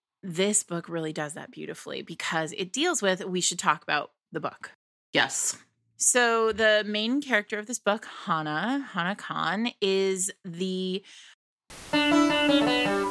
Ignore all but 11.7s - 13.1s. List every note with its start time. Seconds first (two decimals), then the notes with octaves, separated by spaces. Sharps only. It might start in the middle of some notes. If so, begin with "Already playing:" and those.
11.93 D4
12.11 E4
12.30 D4
12.49 C#4
12.61 A3
12.67 B3
12.85 G3